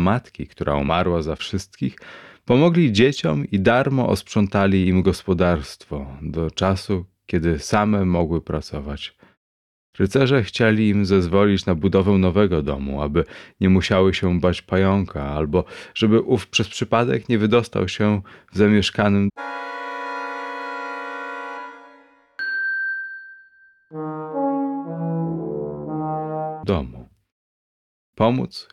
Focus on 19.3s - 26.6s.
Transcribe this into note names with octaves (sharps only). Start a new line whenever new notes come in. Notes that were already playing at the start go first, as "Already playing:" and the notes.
C#4 D4 A#4 B4 F5 G#5
G6
D#3
C#4
E3
D2
D#3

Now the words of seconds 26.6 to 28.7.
domu. Pomóc